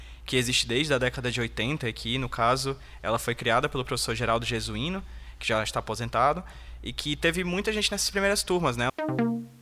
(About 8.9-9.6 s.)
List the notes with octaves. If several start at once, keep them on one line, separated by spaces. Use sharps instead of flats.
D#4
C3
A#3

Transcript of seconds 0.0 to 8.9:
que existe desde a década de 80 aqui, no caso, ela foi criada pelo professor Geraldo Jesuíno, que já está aposentado, e que teve muita gente nessas primeiras turmas, né?